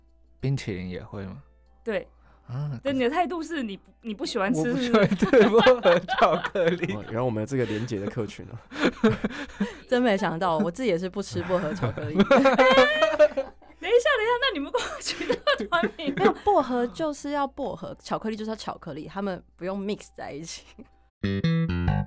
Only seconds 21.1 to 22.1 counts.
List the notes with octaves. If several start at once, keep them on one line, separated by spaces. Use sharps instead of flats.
G2
E3
F2
G1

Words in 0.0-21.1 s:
冰淇淋也会吗？对。啊，对，你的态度是你不你不喜欢吃是不是？我不喜欢薄荷巧克力。然后我们这个廉洁的客群啊，真没想到，我自己也是不吃薄荷巧克力。欸、 等一下，等一下，那你们给我取的 团名， 没有薄荷就是要薄荷，巧克力就是要巧克力，他们不用 mix 在一起。